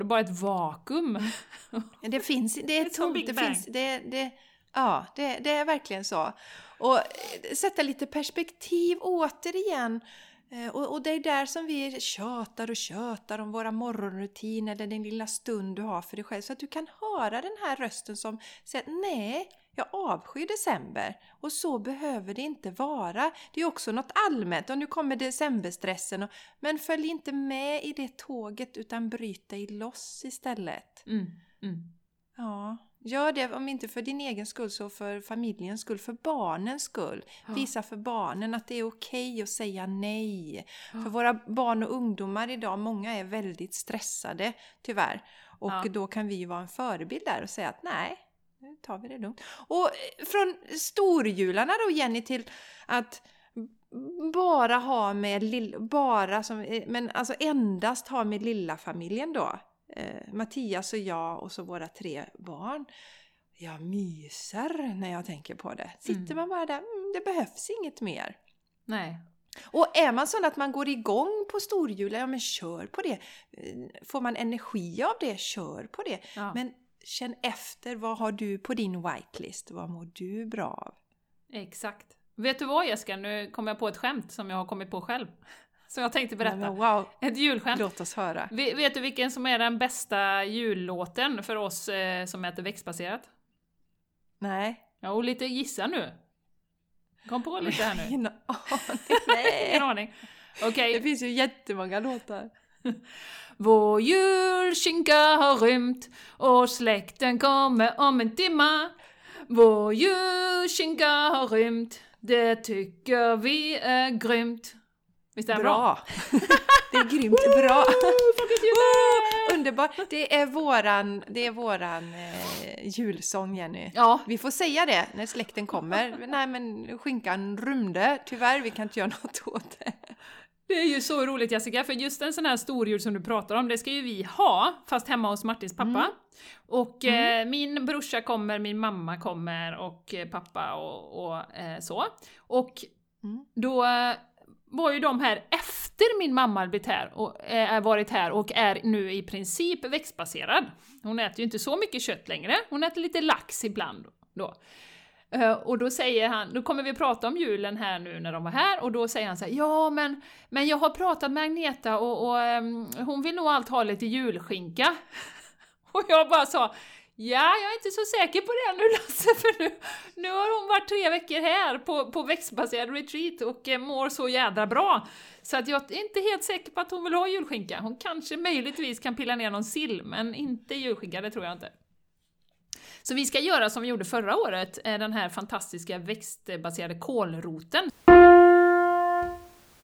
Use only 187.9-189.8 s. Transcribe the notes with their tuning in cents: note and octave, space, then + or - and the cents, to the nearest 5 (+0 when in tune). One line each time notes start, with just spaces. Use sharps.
F4 +5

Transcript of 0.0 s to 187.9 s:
är bara ett vakuum. Det finns, det är tomt, det finns, det, det, ja, det, det är verkligen så. Och eh, sätta lite perspektiv återigen. Eh, Och, och det är där som vi tjatar och tjatar om våra morgonrutiner eller den lilla stund du har för dig själv. Så att du kan höra den här rösten som säger nej, jag avskyr december. Och så behöver det inte vara. Det är också något allmänt. Och nu kommer decemberstressen. Och, men följ inte med i det tåget utan bryt dig loss istället. Mm, mm. Ja, gör det om inte för din egen skull så för familjens skull, för barnens skull. Visa för barnen att det är okej att säga nej. För våra barn och ungdomar idag, många är väldigt stressade tyvärr. Och Ja. då kan vi ju vara en förebild där och säga att nej, nu tar vi det lugnt. Och eh, från storjularna då Jenny till att bara ha med lill, bara som, eh, men alltså endast ha med lilla familjen då. Eh, Mattias och jag och så våra tre barn. Jag myser när jag tänker på det. Sitter man bara där, mm, det behövs inget mer. Nej. Och är man sån att man går igång på storjulen, ja men kör på det. Eh, Får man energi av det, kör på det. Ja. Men känn efter, vad har du på din whitelist? Vad mår du bra av? Exakt. Vet du vad Jessica, nu kom jag på ett skämt som jag har kommit på själv. Som jag tänkte berätta. Men wow, Ett julskämt. låt oss höra. Ve- Vet du vilken som är den bästa jullåten för oss eh, som äter växtbaserat? Nej. Ja, och lite gissa nu. Kom på lite här nu. Ingen aning. Ingen aning. Okej. Det finns ju jättemånga låtar. Vår julskinka har rymt och släkten kommer om en timma. Vår julskinka har rymt, det tycker vi är grymt. Visst är det bra? Bra! Det är grymt bra! Underbart! Det är våran, det är våran eh, julsång Jenny. Ja, Vi får säga det när släkten kommer. Nej men skinkan rymde, tyvärr, vi kan inte göra något åt det. det är ju så roligt Jessica, för just en sån här storjul som du pratar om, det ska ju vi ha, fast hemma hos Martins pappa. Och eh, min brorsa kommer, min mamma kommer och eh, pappa och, och eh, så. Och Mm. då eh, var ju de här efter min mamma hade blivit här och äh, varit här och är nu i princip växtbaserad. Hon äter ju inte så mycket kött längre, hon äter lite lax ibland då. Eh, och då säger han, då kommer vi prata om julen här nu när de var här, och då säger han så här, ja men, men jag har pratat med Agneta och, och um, hon vill nog allt ha lite julskinka. Och jag bara sa, Ja, jag är inte så säker på det nu Lasse, för nu, nu har hon varit tre veckor här på, på växtbaserad retreat och eh, mår så jädra bra. Så att jag är inte helt säker på att hon vill ha julskinka. Hon kanske möjligtvis kan pilla ner någon sill, men inte julskinka, det tror jag inte. Så vi ska göra som vi gjorde förra året, eh, den här fantastiska växtbaserade kålroten